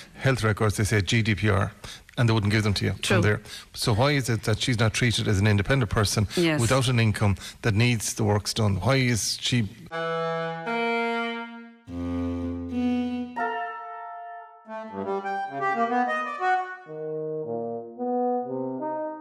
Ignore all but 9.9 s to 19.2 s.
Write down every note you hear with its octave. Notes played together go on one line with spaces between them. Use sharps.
E3
A#3
F2
B3
A4 F5 A#5
A3
G2
G3
G5
C#3
G4
A#3
B3
D#5
D5
F#4
D#3
A#2
B3
C3
D#4